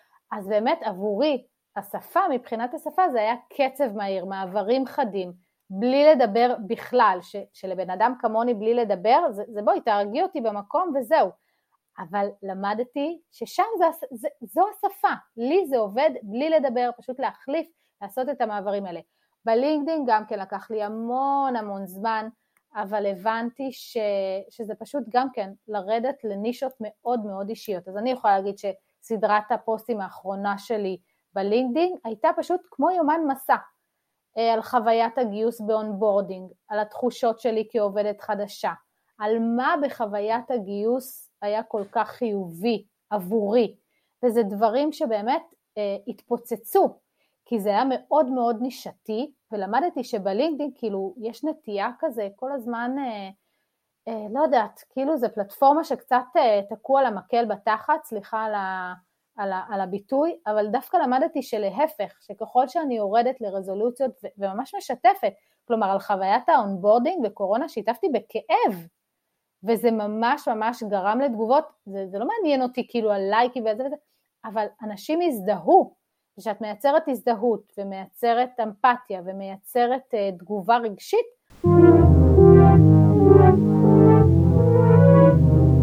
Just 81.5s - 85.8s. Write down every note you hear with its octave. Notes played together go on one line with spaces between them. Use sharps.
G2 D#3 F4
E4
F4
E2 C3 D#3
F2 C3 E3 F4 G4
G#2 D#3
F#2 D3 G#4
G4
F#4 G#4
G#2 D#3
A#4
G#2 D#3 G4 A4
F2 C3 E3
A2 E3 G#4 A#4
A#4
A4 B4
G#2 E3 B4 C#5
E2 C3 D#3